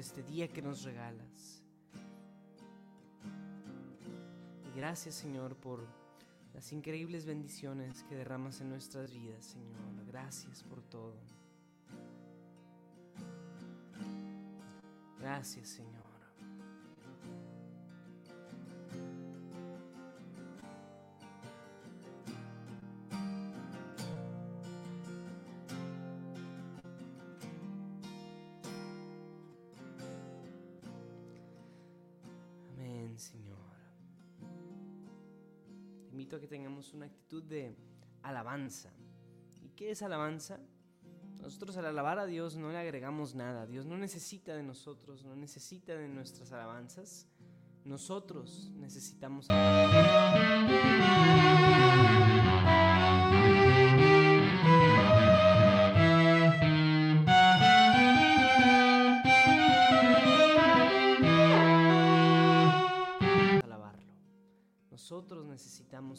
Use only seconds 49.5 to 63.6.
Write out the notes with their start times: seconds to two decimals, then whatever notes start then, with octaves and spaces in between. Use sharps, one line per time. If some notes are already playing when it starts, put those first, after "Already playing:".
Already playing: G2 D#5
49.92 E3
50.02 F#3
50.35 A3
50.68 C4 G4
50.85 A3
51.00 G3 F#4
51.17 E3
51.34 D#3
51.67 D#3
51.78 C3
51.99 A2
52.22 A2
52.43 F#2
52.65 F#2 E4
52.99 F#4
53.31 G2 G4
53.40 A2
53.49 G2
53.65 C3
53.98 D#3 G4
54.38 G3
54.51 F#3
54.63 E3 B4
54.80 D#3
54.89 A2
54.97 G2 D#5
55.13 A2
55.25 G2
55.30 F#2
55.55 A2
55.62 G2
55.96 E3 E5
56.62 D#3
57.27 F#3 F#5
57.60 A3 F#5
57.94 B3 G5
58.16 D#4
58.38 C4
58.59 B3
59.25 C4 G5
59.47 D#4
59.59 F#5
59.69 C4
59.91 C4 E5
60.03 B3
60.14 C4
60.24 C4 D#5
60.36 D#4
60.58 D#4 E4
60.67 C4
60.75 B3
60.84 C4
60.90 G4
61.23 E3 D#5
61.57 E4
61.89 F#4
63.21 F#3 G4
63.38 G3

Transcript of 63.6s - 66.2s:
alabarlo. Nosotros necesitamos